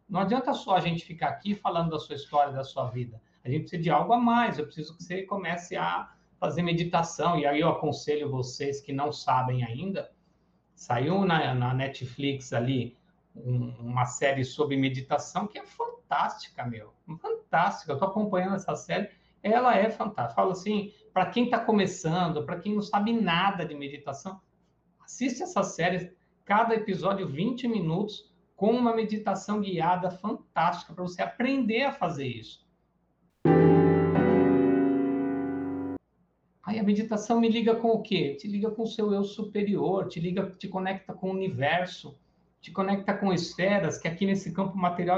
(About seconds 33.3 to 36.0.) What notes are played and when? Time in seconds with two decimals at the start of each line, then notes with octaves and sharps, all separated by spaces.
33.45 F#2 E3 A3 D4 G4
34.15 C#3 G3 B3 F#4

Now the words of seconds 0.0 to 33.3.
não adianta só a gente ficar aqui falando da sua história, da sua vida. A gente precisa de algo a mais. Eu preciso que você comece a fazer meditação. E aí eu aconselho vocês que não sabem ainda. Saiu na, na Netflix ali um, uma série sobre meditação que é fantástica, meu. Fantástica. Eu estou acompanhando essa série. Ela é fantástica. Falo assim, para quem está começando, para quem não sabe nada de meditação, assiste essa série. Cada episódio, 20 minutos, com uma meditação guiada fantástica para você aprender a fazer isso.